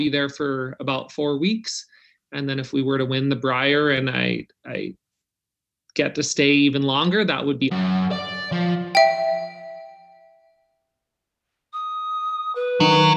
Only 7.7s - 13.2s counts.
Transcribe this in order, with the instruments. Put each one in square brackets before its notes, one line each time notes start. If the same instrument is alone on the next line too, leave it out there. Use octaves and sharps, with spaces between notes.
[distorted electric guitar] F#2
D5
F3
[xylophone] E5 G5
[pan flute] D#6
B4
[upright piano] D#3 [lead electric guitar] F#3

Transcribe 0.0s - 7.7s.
be there for about four weeks. And then if we were to win the Brier and I I get to stay even longer, that would be